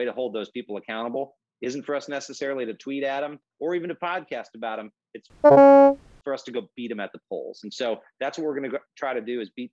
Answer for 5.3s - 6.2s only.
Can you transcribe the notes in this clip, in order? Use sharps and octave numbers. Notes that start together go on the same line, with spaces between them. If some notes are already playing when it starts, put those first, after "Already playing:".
D4
C#3
C#4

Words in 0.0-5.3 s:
to hold those people accountable isn't for us necessarily to tweet at them or even to podcast about them. It's